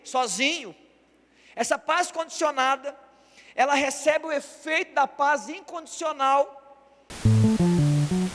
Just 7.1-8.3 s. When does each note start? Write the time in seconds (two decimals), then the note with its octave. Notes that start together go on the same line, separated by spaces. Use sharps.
7.25 A2
7.44 A3
7.59 F3
7.78 D3
8.11 F#3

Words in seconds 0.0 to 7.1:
sozinho. Essa paz condicionada, ela recebe o efeito da paz incondicional,